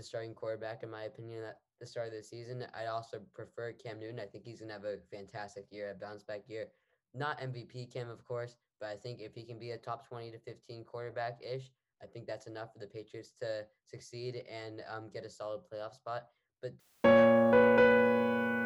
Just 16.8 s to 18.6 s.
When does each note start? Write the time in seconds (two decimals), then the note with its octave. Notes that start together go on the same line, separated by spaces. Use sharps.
17.04 A#2 C#5
17.53 B4
17.78 B4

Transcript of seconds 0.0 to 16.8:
starting quarterback, in my opinion, at the start of the season. I'd also prefer Cam Newton. I think he's going to have a fantastic year, a bounce back year. Not MVP Cam, of course, but I think if he can be a top 20 to 15 quarterback ish, I think that's enough for the Patriots to succeed and um, get a solid playoff spot. But